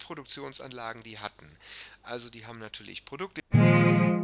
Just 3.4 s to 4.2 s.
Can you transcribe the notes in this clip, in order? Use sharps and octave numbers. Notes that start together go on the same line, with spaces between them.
A#2 D#3 F3 G#3 A#3